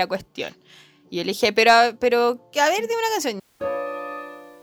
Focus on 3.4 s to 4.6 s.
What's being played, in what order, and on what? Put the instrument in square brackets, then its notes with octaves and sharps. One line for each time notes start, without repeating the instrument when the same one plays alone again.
[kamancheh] D4 [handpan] F4 B4 [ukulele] C#5 [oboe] D#6